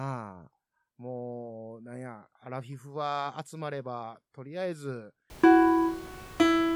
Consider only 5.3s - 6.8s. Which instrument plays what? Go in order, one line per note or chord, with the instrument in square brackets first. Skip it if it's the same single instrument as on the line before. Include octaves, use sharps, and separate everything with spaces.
[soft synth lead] E4 [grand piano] F#4
[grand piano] E4